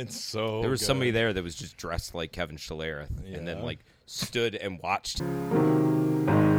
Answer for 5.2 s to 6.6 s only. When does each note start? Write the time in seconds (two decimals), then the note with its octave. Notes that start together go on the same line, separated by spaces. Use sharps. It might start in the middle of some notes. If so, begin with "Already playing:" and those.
Already playing: C#2 C#3 F3
5.51 C3 D#3 F#3 A#3
6.28 G#1 G#2 D#3 G#3